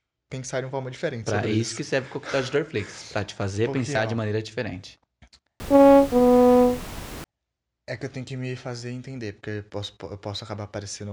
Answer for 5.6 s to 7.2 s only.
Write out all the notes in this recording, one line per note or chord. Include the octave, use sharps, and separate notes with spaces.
C#4
B3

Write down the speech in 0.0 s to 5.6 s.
pensar de uma forma diferente. Pra sobre isso que serve o coquetel de Dorflix, pra te fazer pensar de maneira diferente.